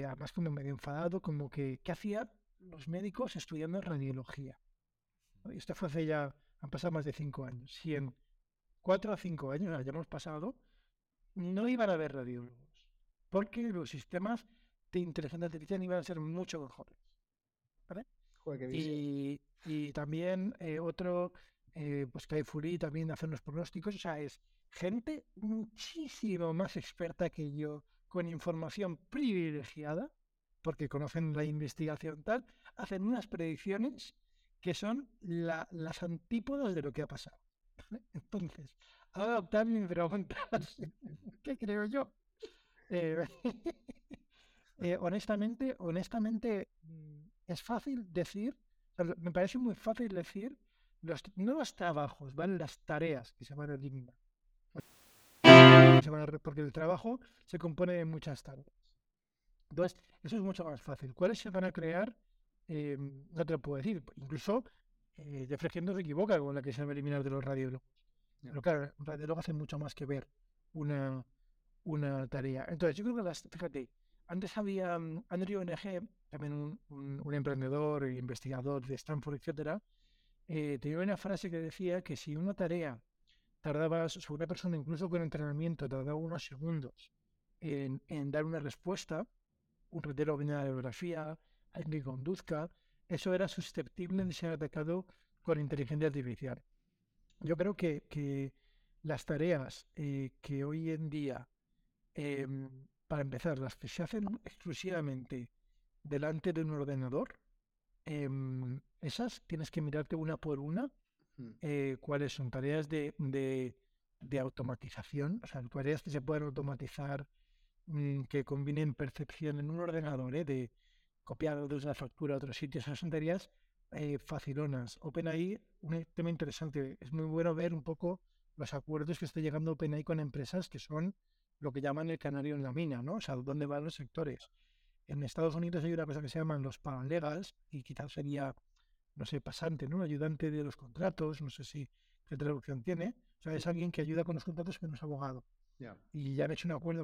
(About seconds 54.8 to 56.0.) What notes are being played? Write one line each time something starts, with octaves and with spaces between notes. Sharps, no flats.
C3 F3 E4 G4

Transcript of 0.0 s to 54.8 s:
además como medio enfadado, como que, ¿qué hacía los médicos estudiando radiología. Esto fue hace ya, han pasado más de cinco años. Si en cuatro o cinco años hayamos pasado, no iban a haber radiólogos, porque los sistemas de inteligencia artificial iban a ser mucho mejores. ¿vale? y, y, también eh, otro, eh, pues que hay Fury también hace unos pronósticos, o sea, es gente muchísimo más experta que yo, con información privilegiada, porque conocen la investigación tal, hacen unas predicciones que son las antípodas de lo que ha pasado. Entonces, ahora Octavio me preguntas, ¿qué creo yo? Eh, eh, honestamente, honestamente, mm, es fácil decir, me parece muy fácil decir, los, no los trabajos, ¿vale? Las tareas que se van a eliminar. O